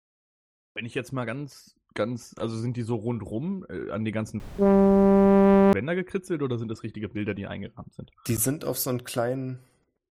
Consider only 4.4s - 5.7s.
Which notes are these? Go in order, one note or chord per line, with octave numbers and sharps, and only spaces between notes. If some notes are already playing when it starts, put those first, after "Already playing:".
G3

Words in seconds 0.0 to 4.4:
Wenn ich jetzt mal ganz, ganz, also sind die so rundrum äh, an die ganzen